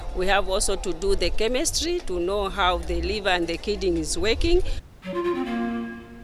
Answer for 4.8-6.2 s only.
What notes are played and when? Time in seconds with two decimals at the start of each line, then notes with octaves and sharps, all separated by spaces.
5.03 F#3
5.13 F4
5.24 F4
5.34 C4
5.45 A#3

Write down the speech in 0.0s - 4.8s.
We have also to do the chemistry to know how the liver and the kidney is working.